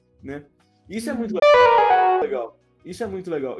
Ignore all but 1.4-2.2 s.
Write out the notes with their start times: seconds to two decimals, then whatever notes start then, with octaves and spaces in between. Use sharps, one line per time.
1.42 D5
1.54 B4
1.66 A#4
1.78 G#4
1.90 F#4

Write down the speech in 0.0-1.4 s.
né? Isso é muito uhum.